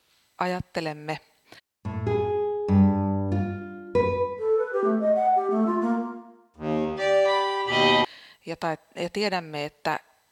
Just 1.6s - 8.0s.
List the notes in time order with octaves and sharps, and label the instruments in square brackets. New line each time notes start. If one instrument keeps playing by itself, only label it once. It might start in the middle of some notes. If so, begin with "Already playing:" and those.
[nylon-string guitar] A2
G#4
G2
F4
B4
[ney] A4
B4
G4
A3
D#5
F#5
G4
A3
F4
A#3
[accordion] D#2
[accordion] G4 [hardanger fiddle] D5
[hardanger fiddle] B5
[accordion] D#2 B2 B5 [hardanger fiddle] G4 D#5